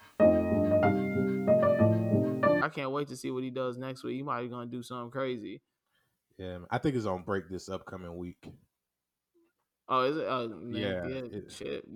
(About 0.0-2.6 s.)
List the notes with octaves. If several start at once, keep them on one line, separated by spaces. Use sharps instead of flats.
F2 D#3 A3 D#5
G2 F3 A3
D#5
C3 D#3 G3 F5
C3 G3
C3 F3 A3 D#5
D5
A2 F3 A3 D#5
C3 D#3 A3
D3 F3 D5